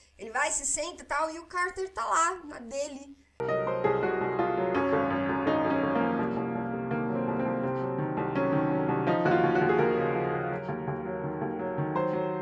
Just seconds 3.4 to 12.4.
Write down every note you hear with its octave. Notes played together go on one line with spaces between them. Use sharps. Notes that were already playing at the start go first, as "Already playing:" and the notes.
Already playing: C2 A#4
F#3 D#5
F#3 C5
C2 G#4
C2 F#4
C2
C2 F4
F#3
F#2 C#4
G#1
F#2
F#2
G#1 D#4
F#2
C#4
G#1
A#3
F3
C2
C2
C2
C3
D#3 A#3
F#3
C4
C2
C4
C2
C3 C4
F#3
D#3
C2
F#3 C#4
D#3
F#3
C2
F3 D#4
D#2 F#4
F4
D#2
F#4
D#2
G#4
D#2 A#4
C#3
F3
C#3
F#3
D#2
D#2
F#3
D#3
D#2
F#3
D#3
F#3 C5
F#3